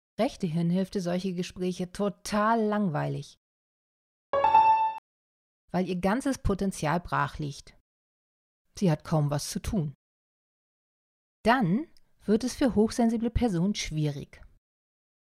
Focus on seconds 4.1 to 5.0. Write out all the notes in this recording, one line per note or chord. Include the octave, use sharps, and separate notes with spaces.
C#5
A5
A5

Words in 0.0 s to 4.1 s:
rechte Hirnhälfte solche Gespräche total langweilig,